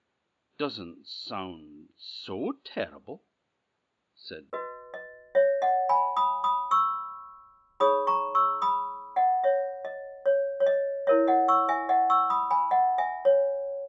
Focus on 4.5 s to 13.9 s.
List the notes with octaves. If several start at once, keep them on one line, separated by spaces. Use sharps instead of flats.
F#4 B4 D#5
D#5
C#5 E5
D#5 F#5
G#5 B5
B5 D#6
B5 D#6
C#6 E6
D#4 G#4 C#5 B5 D#6
A#5 C#6
C#6 E6
B5 D#6
D#5 F#5
C#5 E5
D#5
C#5
C#5
D#5
E4 A#4 C#5 E5
D#5 F#5
C#6 E6
E5 G#5
D#5 F#5
C#6 E6
B5 D#6
G#5 B5
D#5 F#5
E5 G#5
C#5